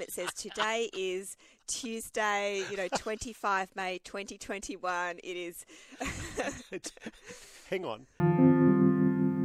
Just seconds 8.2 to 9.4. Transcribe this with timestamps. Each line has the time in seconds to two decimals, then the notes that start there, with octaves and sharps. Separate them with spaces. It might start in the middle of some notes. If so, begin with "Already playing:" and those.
Already playing: D#3 F3 F4
8.38 C4
8.68 G3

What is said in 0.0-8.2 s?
It says today is Tuesday. You know, twenty five May, twenty twenty one. It is. Hang on.